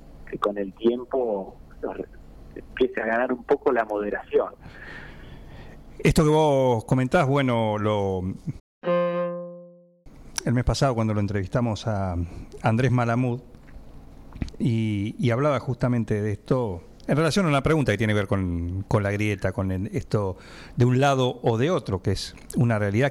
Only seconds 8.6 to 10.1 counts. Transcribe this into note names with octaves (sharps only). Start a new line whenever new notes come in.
F3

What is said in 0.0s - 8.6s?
con el tiempo empiece a ganar un poco la moderación. Esto que vos comentás, bueno, lo,